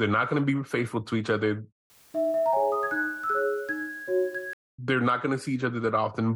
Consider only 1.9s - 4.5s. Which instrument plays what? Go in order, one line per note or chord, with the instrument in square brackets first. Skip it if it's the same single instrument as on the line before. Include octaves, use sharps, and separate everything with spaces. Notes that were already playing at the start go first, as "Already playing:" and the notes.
[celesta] D#4 E5
E5
A#5
G#4 C#5 G#5
D#6
G#6
D#4 F#6
E6
G#4 C#5 F#6
D#4 G#6
F#4 C#5
G#6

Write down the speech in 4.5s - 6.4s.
They're not going to see each other that often.